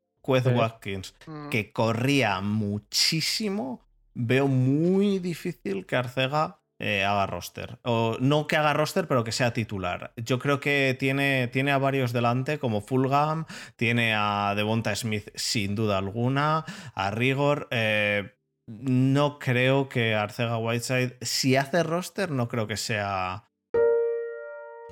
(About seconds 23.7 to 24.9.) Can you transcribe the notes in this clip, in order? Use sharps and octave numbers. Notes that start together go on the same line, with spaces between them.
A#4 D5